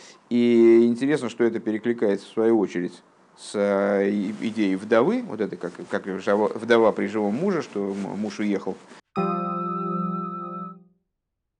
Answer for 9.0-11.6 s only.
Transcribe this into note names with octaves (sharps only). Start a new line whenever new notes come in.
F3 G3 D#6 E6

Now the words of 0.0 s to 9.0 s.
И интересно, что это перекликается в свою очередь с э, идеей вдовы, вот это как, как вдова при живом муже, что муж уехал